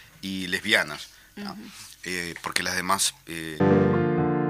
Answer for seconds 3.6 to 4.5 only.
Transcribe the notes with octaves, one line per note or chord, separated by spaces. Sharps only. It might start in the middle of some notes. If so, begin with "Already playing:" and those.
Already playing: G2 D3 F3 F4
A#3
F4
D3